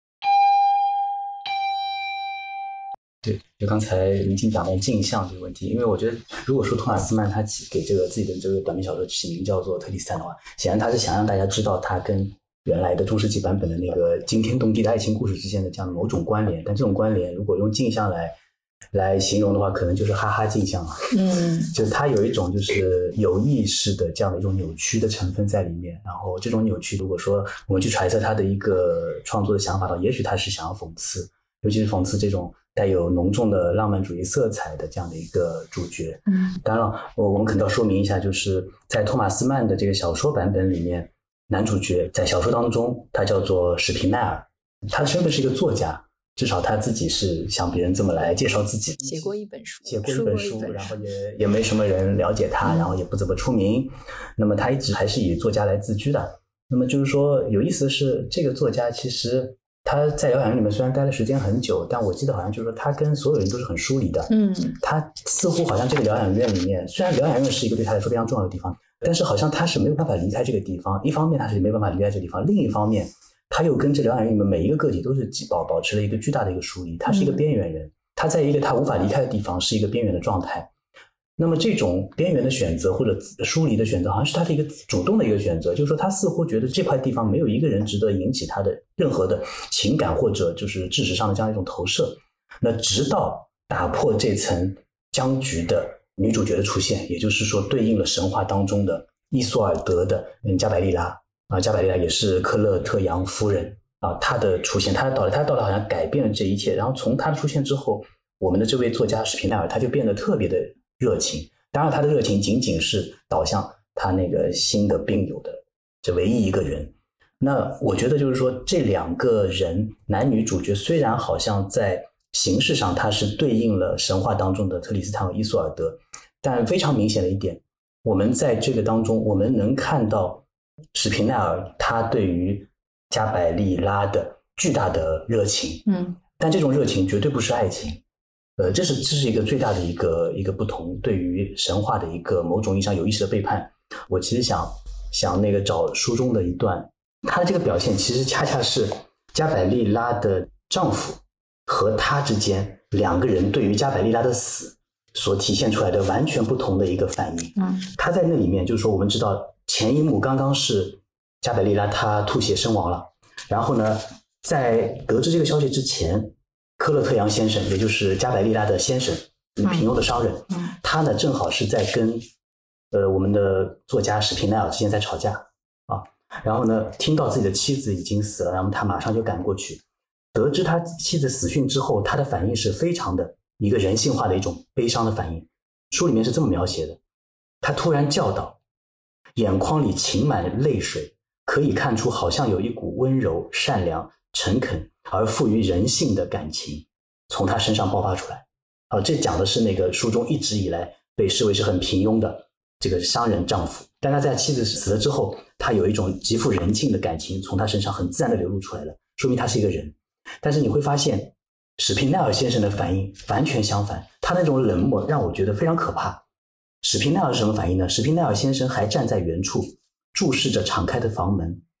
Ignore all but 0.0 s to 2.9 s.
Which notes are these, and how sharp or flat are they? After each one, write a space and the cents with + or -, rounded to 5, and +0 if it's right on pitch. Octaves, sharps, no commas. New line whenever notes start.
G5 +40
G5 +5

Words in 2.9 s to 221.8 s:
对，就刚才林静讲到镜像这个问题，因为我觉得，如果说托马斯曼他起给这个自己的这个短篇小说起名叫做《特里斯坦》的话，显然他是想让大家知道他跟原来的中世纪版本的那个惊天动地的爱情故事之间的这样的某种关联。但这种关联，如果用镜像来来形容的话，可能就是哈哈镜像了。嗯， 就是他有一种就是有意识的这样的一种扭曲的成分在里面。然后这种扭曲，如果说我们去揣测他的一个创作的想法的话，也许他是想要讽刺。尤其是讽刺这种带有浓重的浪漫主义色彩的这样的一个主角。嗯，当然了，我我们可能要说明一下，就是在托马斯曼的这个小说版本里面，男主角在小说当中他叫做史皮奈尔，他的身份是一个作家，至少他自己是像别人这么来介绍自己。写过一本书，写过一本书，然后也也没什么人了解他，然后也不怎么出名。那么他一直还是以作家来自居的。那么就是说，有意思的是，这个作家其实。他在疗养院里面虽然待的时间很久，但我记得好像就是说他跟所有人都是很疏离的。嗯，他似乎好像这个疗养院里面，虽然疗养院是一个对他来说非常重要的地方，但是好像他是没有办法离开这个地方。一方面他是没办法离开这个地方，另一方面他又跟这疗养院里面每一个个体都是保保持了一个巨大的一个疏离。他是一个边缘人，他在一个他无法离开的地方是一个边缘的状态。那么这种边缘的选择或者疏离的选择，好像是他的一个主动的一个选择，就是说他似乎觉得这块地方没有一个人值得引起他的任何的情感或者就是知识上的这样一种投射。那直到打破这层僵局的女主角的出现，也就是说对应了神话当中的伊索尔德的嗯加百利拉啊，加百利也是科勒特扬夫人啊，她的出现，她的到来，她的到来好像改变了这一切。然后从她的出现之后，我们的这位作家史皮奈尔他就变得特别的。热情，当然，他的热情仅仅是导向他那个新的病友的这唯一一个人。那我觉得就是说，这两个人男女主角虽然好像在形式上他是对应了神话当中的特里斯坦和伊索尔德，但非常明显的一点，我们在这个当中我们能看到史皮奈尔他对于加百利拉的巨大的热情。嗯，但这种热情绝对不是爱情。呃，这是这是一个最大的一个一个不同，对于神话的一个某种意义上有意识的背叛。我其实想想那个找书中的一段，他的这个表现其实恰恰是加百利拉的丈夫和她之间两个人对于加百利拉的死所体现出来的完全不同的一个反应。嗯，他在那里面就是说，我们知道前一幕刚刚是加百利拉他吐血身亡了，然后呢，在得知这个消息之前。科勒特扬先生，也就是加百利拉的先生，平庸的商人，他呢正好是在跟呃我们的作家史皮奈尔之间在吵架啊，然后呢听到自己的妻子已经死了，然后他马上就赶过去，得知他妻子死讯之后，他的反应是非常的一个人性化的一种悲伤的反应。书里面是这么描写的：他突然叫道，眼眶里噙满泪水，可以看出好像有一股温柔、善良、诚恳。而富于人性的感情从他身上爆发出来，啊，这讲的是那个书中一直以来被视为是很平庸的这个商人丈夫，但他在妻子死了之后，他有一种极富人性的感情从他身上很自然的流露出来了，说明他是一个人。但是你会发现，史皮奈尔先生的反应完全相反，他那种冷漠让我觉得非常可怕。史皮奈尔是什么反应呢？史皮奈尔先生还站在原处，注视着敞开的房门，